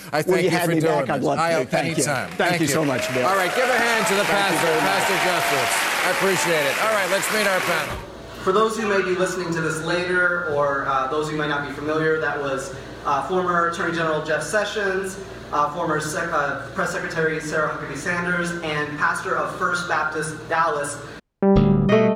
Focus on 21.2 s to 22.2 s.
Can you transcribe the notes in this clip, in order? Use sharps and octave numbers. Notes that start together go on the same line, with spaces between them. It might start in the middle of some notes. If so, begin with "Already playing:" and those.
G3
D1 D2
B2 A3 D#5